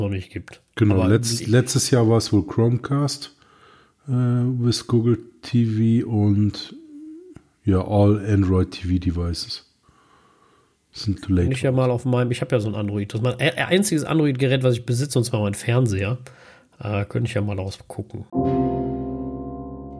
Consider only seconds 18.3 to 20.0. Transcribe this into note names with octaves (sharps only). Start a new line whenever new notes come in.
C#2 C3 F3 C4 F4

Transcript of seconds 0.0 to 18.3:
noch nicht gibt. Genau, letzt, letztes Jahr war es wohl Chromecast äh, with Google TV und ja, all Android TV Devices. Sind late. Ich ja mal auf meinem, ich habe ja so ein Android. Das ist mein einziges Android-Gerät, was ich besitze, und zwar mein Fernseher. Äh, könnte ich ja mal gucken,